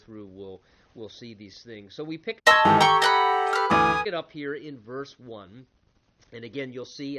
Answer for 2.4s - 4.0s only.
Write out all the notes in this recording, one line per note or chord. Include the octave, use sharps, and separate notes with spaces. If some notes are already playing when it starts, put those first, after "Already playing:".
D#5 A5 C6 C#6 E6 G#6
G#2 D#3 E3 G4 A4
G5 A#5 C#6
D#5 F#5 B5
B4 F6
D2 E3 G#5 D6 D#6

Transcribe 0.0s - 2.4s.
through, we'll we'll see these things. So we pick